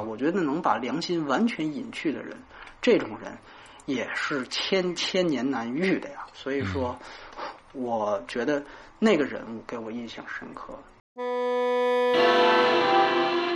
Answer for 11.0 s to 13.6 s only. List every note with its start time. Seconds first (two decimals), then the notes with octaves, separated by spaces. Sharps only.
11.18 B3
12.15 G2 A3 E4 F4
12.79 C3 E3 G4